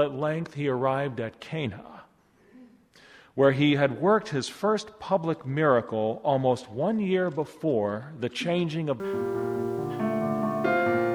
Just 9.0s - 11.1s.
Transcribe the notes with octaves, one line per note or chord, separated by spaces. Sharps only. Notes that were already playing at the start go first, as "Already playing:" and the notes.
Already playing: G3
A#2
A#2
A#2
D3
A3
D3
A3
C4 F4
A#2